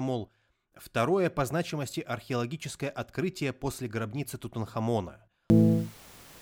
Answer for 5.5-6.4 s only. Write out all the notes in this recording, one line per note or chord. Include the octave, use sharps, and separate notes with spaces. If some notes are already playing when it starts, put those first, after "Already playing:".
Already playing: A2 E3